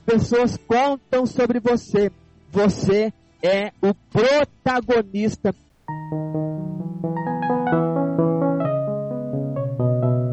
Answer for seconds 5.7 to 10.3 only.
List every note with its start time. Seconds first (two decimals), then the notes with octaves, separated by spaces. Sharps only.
5.88 D#3 A#5
6.12 D#3
6.34 D#3
6.57 F#3
6.80 E3
7.04 E3
7.17 A#5
7.27 B3 G#5
7.42 G#5
7.50 B3
7.67 F#5
7.72 E3 E5
7.96 C#4
8.19 E3
8.42 C#4
8.60 E5
8.64 C#3 D#5
8.88 G#3
9.11 B3
9.33 C#3
9.56 B2 C#5
9.79 B2 D#5
10.03 B2 E5